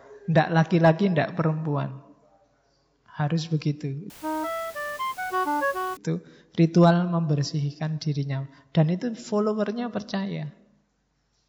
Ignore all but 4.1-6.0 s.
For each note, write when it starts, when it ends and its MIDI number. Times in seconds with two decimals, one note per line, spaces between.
4.23 4.43 63
4.43 4.70 76
4.75 4.96 74
4.99 5.11 84
5.18 5.29 78
5.32 5.43 66
5.46 5.60 62
5.61 5.70 73
5.74 5.93 66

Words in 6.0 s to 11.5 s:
Itu ritual membersihkan dirinya. Dan itu followernya percaya.